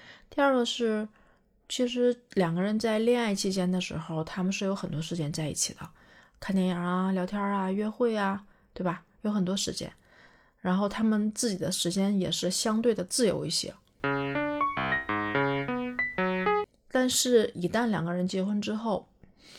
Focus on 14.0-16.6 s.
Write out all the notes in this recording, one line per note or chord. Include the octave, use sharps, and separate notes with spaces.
C#3
D4
C#6
C2
A#6
G#2
C#3
B3
B6
F#3
G#4